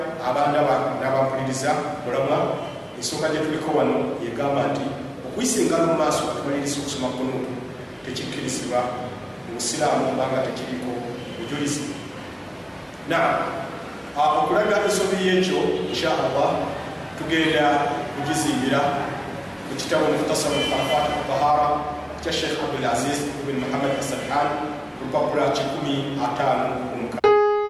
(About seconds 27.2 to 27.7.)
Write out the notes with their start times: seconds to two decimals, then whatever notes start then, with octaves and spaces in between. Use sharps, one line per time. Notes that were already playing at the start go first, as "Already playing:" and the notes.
27.24 G#4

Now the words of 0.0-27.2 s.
abandaba n'abampuliriza mulamwa ensonga gye tuliko wano yegamba nti okuyisa engalo mu maaso atumaliriza okusoma kunuutu tekikkirizibwa mu busiraamu kubanga tekiriko bujulizi. Naam okulaga ensobi y'ekyo insha allah tugenda kugizimbira ku kitabo muhtasamu arafat tahara kya sheikh abdulaziz ibn muhammad asarhan ku lupapula 156